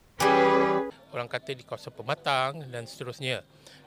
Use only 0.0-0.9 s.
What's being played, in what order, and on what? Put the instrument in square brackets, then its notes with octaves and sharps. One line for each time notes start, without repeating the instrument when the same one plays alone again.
[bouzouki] E3 G3 [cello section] C#4 G#4 B4